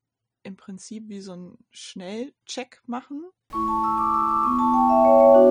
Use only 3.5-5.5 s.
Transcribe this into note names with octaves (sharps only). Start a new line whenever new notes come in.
A3 E4 C#6
A5
E6
D6
E6
D6
B3 E4 C#6
A5
G5
E5
C#5
C#5
B3 D4 F#4